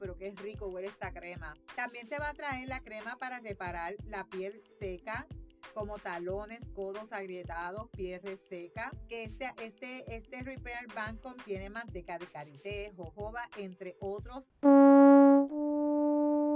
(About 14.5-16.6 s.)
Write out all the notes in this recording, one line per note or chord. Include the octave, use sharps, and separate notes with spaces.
C#4
D4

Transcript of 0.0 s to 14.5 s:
pero qué rico huele esta crema. También te va a traer la crema para reparar la piel seca, como talones, codos agrietados, piel reseca. Que este, este, este Repair Band contiene manteca de karité, jojoba, entre otros